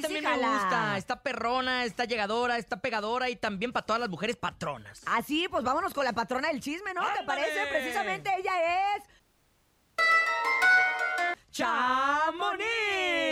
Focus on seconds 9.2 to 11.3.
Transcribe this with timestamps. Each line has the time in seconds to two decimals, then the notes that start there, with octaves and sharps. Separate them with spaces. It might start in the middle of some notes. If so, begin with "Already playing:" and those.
9.98 E5
10.11 E5
10.26 A#5
10.45 C6
10.62 F#5
10.77 D#5
10.99 F5
11.18 F4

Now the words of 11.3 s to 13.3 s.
¡Chamonix!